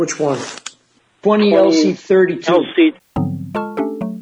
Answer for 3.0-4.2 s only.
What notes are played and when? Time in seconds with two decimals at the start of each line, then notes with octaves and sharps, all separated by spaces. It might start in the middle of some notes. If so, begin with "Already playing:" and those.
3.16 G#2 D3 F3 F#3 B3 C4
3.55 G#3 F4 A4 A5 C#6 F6
3.77 A3 C#4 D4 G4 A4
4.01 F#3 A3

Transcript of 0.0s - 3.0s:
which one? 20 LC 32. LC